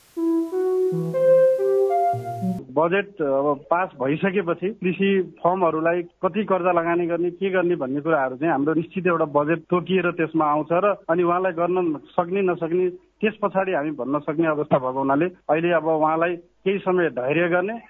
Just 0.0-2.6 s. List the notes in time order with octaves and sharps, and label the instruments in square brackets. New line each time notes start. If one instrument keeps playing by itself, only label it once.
[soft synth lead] E4
F#4
E3
C5
G4
F5
A#2
F#3